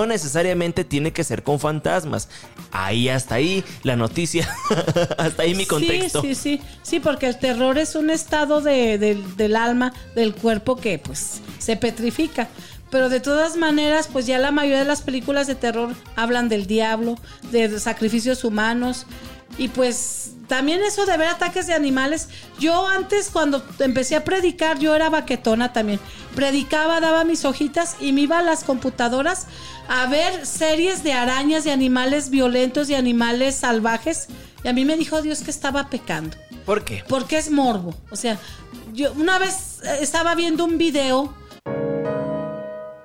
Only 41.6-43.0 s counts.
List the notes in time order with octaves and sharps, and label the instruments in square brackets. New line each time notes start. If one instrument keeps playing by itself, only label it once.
[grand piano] D#2 C#3 G#3 A#4 C#5
D#2 C#3 G#3 B4 D#5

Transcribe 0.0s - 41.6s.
necesariamente tiene que ser con fantasmas. Ahí hasta ahí la noticia. hasta ahí mi contexto. Sí, sí, sí. Sí, porque el terror es un estado de- del- del alma, del cuerpo que pues se petrifica. Pero de todas maneras, pues ya la mayoría de las películas de terror hablan del diablo, de sacrificios humanos. Y pues también eso de ver ataques de animales. Yo antes cuando empecé a predicar, yo era baquetona también. Predicaba, daba mis hojitas y me iba a las computadoras a ver series de arañas, de animales violentos, de animales salvajes. Y a mí me dijo Dios que estaba pecando. ¿Por qué? Porque es morbo. O sea, yo una vez eh, estaba viendo un video